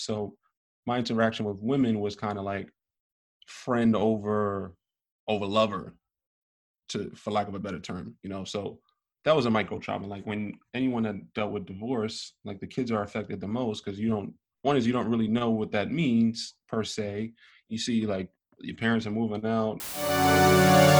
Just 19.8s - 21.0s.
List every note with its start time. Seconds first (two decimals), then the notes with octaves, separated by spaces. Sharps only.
19.92 F#2 D3 F#3 D5 F#5
20.50 C#5 F5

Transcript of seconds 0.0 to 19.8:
So my interaction with women was kind of like friend over over lover to for lack of a better term you know? So that was a micro trauma. Like when anyone that dealt with divorce like the kids are affected the most because you don't one is you don't really know what that means per se. You see like your parents are moving out.